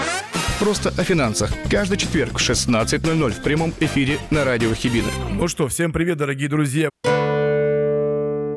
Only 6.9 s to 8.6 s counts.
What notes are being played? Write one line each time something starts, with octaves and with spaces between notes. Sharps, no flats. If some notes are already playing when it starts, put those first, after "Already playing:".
D2 D3 B4